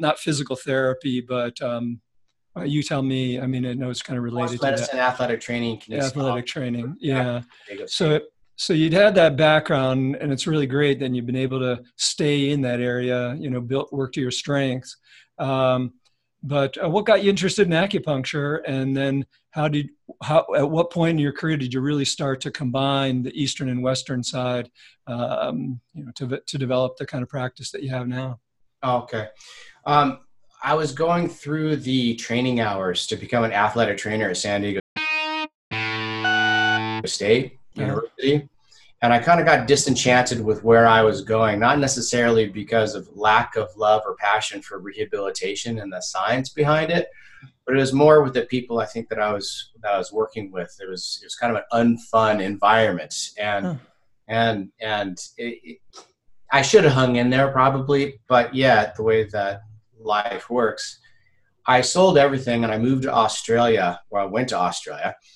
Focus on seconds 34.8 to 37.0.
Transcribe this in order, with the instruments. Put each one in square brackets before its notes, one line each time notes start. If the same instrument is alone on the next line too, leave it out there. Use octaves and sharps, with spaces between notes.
[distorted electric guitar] D#4
A2
[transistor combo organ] F#5